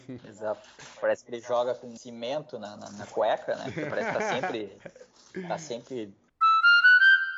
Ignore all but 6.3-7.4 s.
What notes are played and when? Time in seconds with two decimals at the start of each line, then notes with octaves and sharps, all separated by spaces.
6.41 E6
6.63 F6
6.83 F#6
7.00 G6